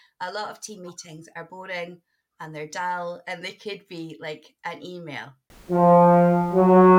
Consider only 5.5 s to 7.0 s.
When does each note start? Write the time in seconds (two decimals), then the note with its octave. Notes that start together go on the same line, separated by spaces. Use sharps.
5.71 F3
6.53 F#3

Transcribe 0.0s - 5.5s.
A lot of team meetings are boring and they're dull, and they could be like an email.